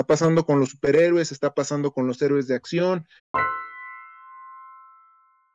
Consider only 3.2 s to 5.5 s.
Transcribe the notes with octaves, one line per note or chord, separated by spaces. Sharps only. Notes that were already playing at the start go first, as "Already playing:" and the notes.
C6 E6 F#6 B6